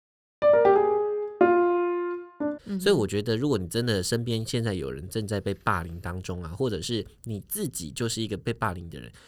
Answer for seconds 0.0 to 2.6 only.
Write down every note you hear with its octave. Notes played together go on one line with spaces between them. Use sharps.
D5
A#4
G4
G#4
F4
D4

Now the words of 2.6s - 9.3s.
所以我觉得，如果你真的身边现在有人正在被霸凌当中啊，或者是你自己就是一个被霸凌的人，